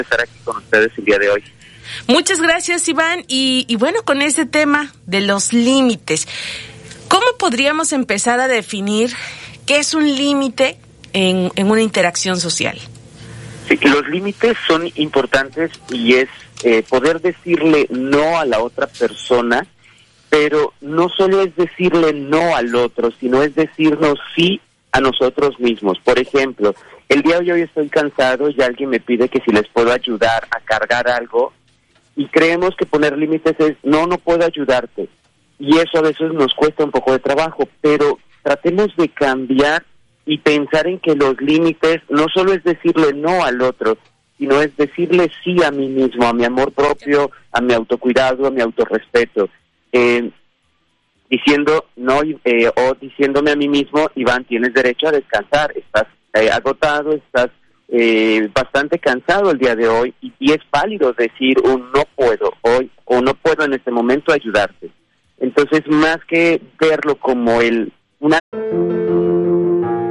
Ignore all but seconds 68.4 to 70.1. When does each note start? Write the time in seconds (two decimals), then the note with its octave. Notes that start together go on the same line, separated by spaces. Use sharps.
68.53 A3
68.71 F3
68.90 A3
69.07 F3
69.26 F3
69.44 F3
69.63 F3
69.82 A#2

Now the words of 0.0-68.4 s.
de estar aquí con ustedes el día de hoy. Muchas gracias, Iván. Y, y bueno, con este tema de los límites. ¿Cómo podríamos empezar a definir qué es un límite en, una interacción social? Sí, los límites son importantes y es eh, poder decirle no a la otra persona, pero no solo es decirle no al otro, sino es decirnos sí a nosotros mismos. Por ejemplo, el día de hoy estoy cansado y alguien me pide que si les puedo ayudar a cargar algo y creemos que poner límites es no, no puedo ayudarte y eso a veces nos cuesta un poco de trabajo, pero tratemos de cambiar y pensar en que los límites no solo es decirle no al otro, sino es decirle sí a mí mismo, a mi amor propio, a mi autocuidado, a mi autorrespeto. Eh, diciendo no eh, o diciéndome a mí mismo, Iván, tienes derecho a descansar, estás eh, agotado, estás bastante cansado el día de hoy y, y es válido decir un no puedo hoy o no puedo en este momento ayudarte. Entonces, más que verlo como el una